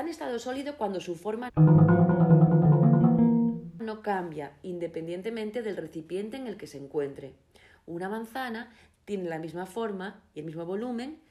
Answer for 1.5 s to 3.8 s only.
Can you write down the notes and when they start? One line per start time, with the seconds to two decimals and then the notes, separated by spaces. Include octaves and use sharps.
1.57 D#3 E3
1.67 F3
1.75 G#2 E3
1.88 F3 F#3
1.99 E3
2.09 F3 F#3
2.20 E3
2.29 D#3 F3
2.41 E3
2.47 D#3 F3
2.62 D3 E3
2.72 F3
2.83 E3 A#3
2.93 F3
3.01 E3 A#3
3.19 A#3